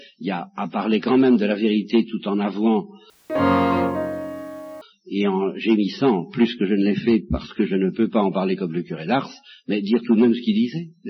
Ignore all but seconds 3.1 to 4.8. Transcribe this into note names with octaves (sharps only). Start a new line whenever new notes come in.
D#4
F#2 C#3 F3 A#3 C#4 F4
D#4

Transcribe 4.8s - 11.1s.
et en gémissant, plus que je ne l'ai fait parce que je ne peux pas en parler comme le curé d'Ars, mais dire tout de même ce qu'il disait.